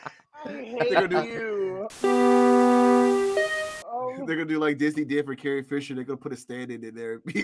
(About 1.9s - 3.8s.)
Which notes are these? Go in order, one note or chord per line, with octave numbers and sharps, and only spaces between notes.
B3 G4
D#5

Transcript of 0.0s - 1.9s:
I hate gonna do- you.